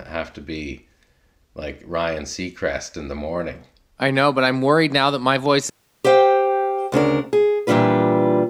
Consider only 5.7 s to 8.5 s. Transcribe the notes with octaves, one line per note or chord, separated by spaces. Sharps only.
G4 C5 F5 G5
D2 C#3 D4 A#4
G#4
A#2 E3 G3 D4 F4 B4